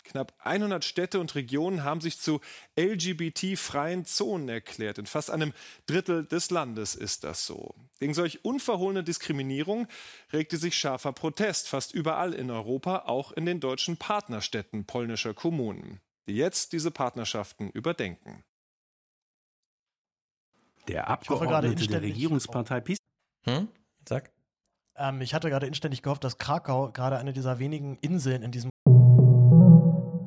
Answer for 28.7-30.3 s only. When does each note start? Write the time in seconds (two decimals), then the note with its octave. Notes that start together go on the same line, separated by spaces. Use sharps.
28.87 B2
29.19 B2
29.52 E3
29.61 F#3
29.68 E3